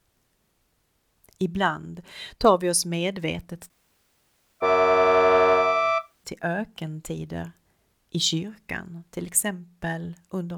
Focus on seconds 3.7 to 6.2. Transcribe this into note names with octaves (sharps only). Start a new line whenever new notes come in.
F#2 E5 D6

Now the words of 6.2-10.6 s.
till ökentider i kyrkan, till exempel under